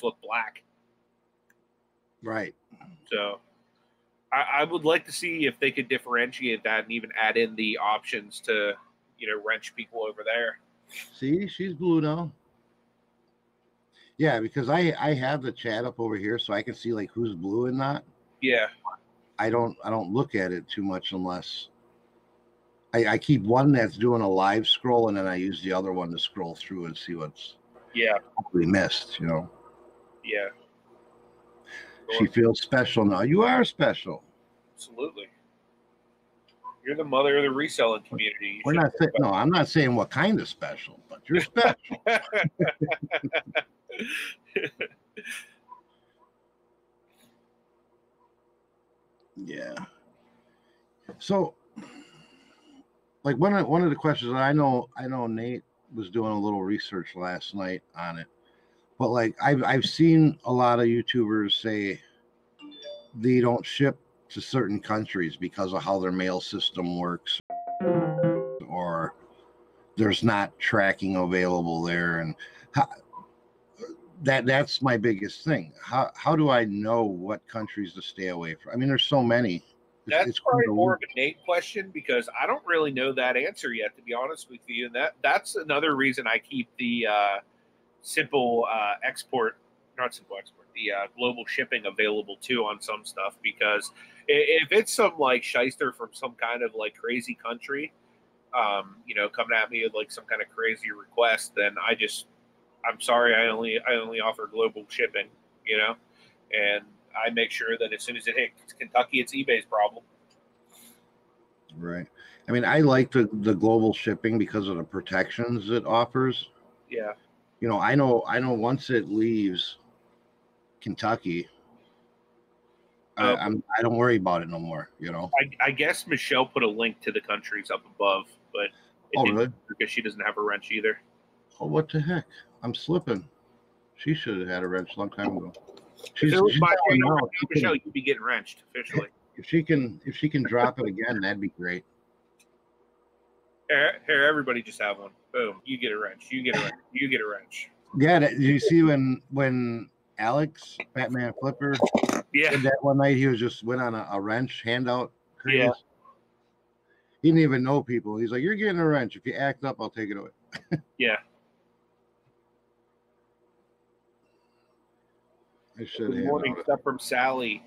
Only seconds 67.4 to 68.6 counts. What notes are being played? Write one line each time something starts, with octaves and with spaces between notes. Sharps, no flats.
F5
F5
F#3
F3 C5
E3
D#3 D4
C5
E3
G4